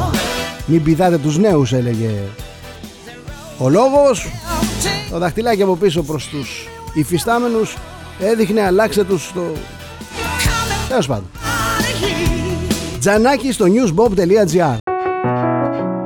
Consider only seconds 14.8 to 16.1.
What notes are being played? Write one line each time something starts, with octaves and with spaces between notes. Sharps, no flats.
F#4
F#4
B2
E4
C#4
F#3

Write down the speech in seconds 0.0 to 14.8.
Μην πηδάτε τους νέους έλεγε ο λόγος. Το δαχτυλάκι από πίσω προς τους υφιστάμενους έδειχνε αλλάξε τους στο... Τέλος πάντων. Τζανάκι στο newsbob.gr